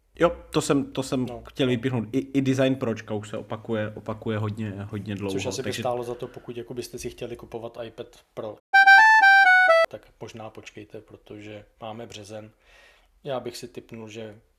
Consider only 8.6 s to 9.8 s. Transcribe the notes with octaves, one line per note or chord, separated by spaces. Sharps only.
G5
G5
A5
G5
F#5
E5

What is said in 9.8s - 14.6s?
tak možná počkejte, protože máme březen. Já bych si typnul, že